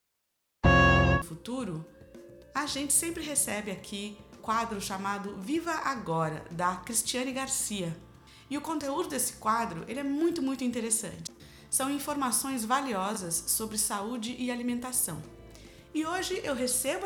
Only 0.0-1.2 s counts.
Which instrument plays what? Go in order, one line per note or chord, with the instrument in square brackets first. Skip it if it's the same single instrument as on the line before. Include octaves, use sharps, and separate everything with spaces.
[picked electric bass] C2 F2 [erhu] C#5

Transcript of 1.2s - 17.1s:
Futuro, a gente sempre recebe aqui quadro chamado Viva Agora, da Cristiane Garcia. E o conteúdo desse quadro ele é muito, muito interessante são informações valiosas sobre saúde e alimentação. E hoje eu recebo